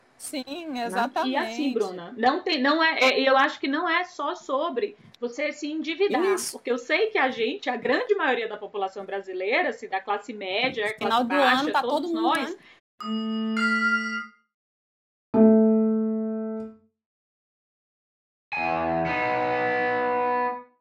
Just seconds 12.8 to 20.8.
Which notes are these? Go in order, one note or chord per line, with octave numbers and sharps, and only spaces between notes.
A3 D#6
F6 B6 C7
A3
E2 G#5
B3 D#4